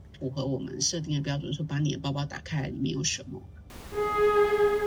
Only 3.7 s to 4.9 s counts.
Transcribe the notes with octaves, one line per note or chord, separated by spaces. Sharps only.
G#4